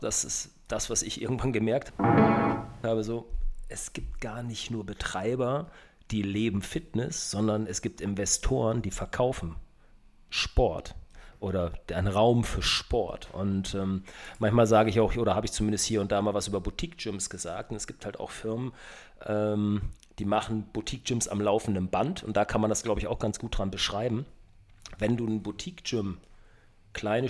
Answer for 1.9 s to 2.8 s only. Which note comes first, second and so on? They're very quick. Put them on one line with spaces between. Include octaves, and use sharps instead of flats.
G2 A#2 E3 C#3 A3